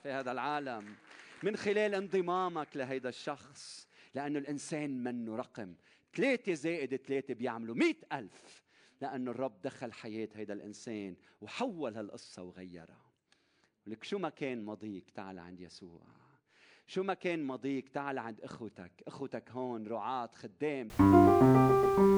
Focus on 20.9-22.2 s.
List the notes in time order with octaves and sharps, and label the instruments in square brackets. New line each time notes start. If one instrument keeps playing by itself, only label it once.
[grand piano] G2
F4
G4
C3
G4
G4
G4
G3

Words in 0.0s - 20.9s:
في هذا العالم. من خلال انضمامك لهيدا الشخص لأنه الإنسان منه رقم. ثلاثة زائد ثلاثة بيعملوا مئة ألف. لأنه الرب دخل حياة هيدا الإنسان وحول هالقصة وغيرها. ولك شو ما كان ماضيك تعال عند يسوع. شو ما كان ماضيك تعال عند أخوتك. أخوتك هون رعاة خدام